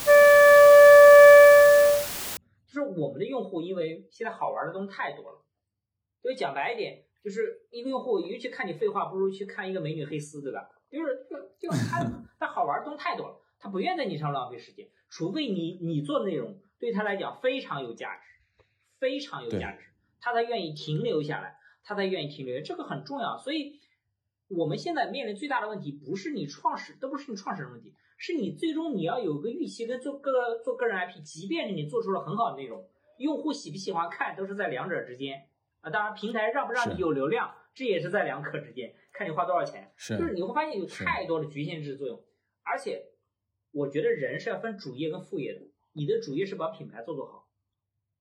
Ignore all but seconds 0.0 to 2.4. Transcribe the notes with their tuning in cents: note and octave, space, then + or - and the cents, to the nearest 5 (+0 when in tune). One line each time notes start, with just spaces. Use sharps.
D5 -25